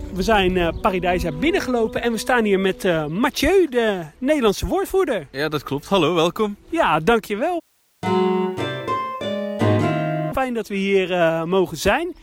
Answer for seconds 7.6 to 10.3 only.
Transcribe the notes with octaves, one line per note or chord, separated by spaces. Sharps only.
F#3 G#3
C3 E4 C5 D5
C5
G#3 D5
G#2 B2 F3 B3 D#4 G#4
D#3 F3 C4 E4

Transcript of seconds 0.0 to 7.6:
we zijn uh, Paradijsa binnengelopen en we staan hier met uh, Mathieu, de Nederlandse woordvoerder. Ja, dat klopt. Hallo, welkom. Ja, dankjewel.